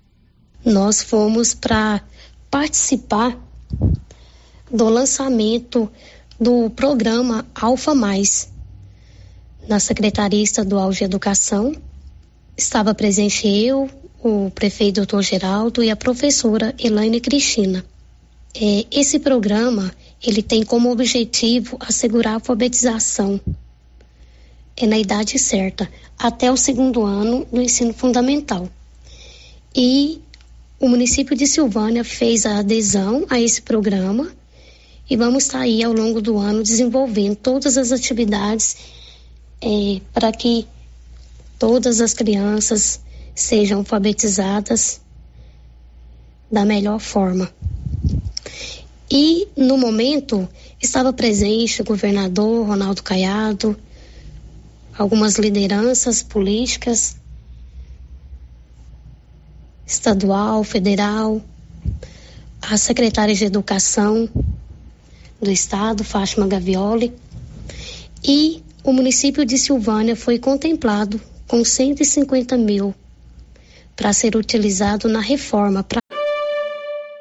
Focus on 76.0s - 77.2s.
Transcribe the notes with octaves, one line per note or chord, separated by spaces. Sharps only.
D5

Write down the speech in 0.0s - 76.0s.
Nós fomos para participar do lançamento do programa Alfa Mais na Secretaria Estadual de Educação. Estava presente eu, o prefeito doutor Geraldo e a professora Elaine Cristina. É, esse programa ele tem como objetivo assegurar a alfabetização é na idade certa, até o segundo ano do ensino fundamental. E o município de Silvânia fez a adesão a esse programa e vamos estar aí ao longo do ano desenvolvendo todas as atividades é, para que todas as crianças sejam alfabetizadas da melhor forma. E no momento estava presente o governador Ronaldo Caiado, algumas lideranças políticas estadual, federal, a secretária de Educação do Estado, Fátima Gavioli, e o município de Silvânia foi contemplado com 150 mil para ser utilizado na reforma, para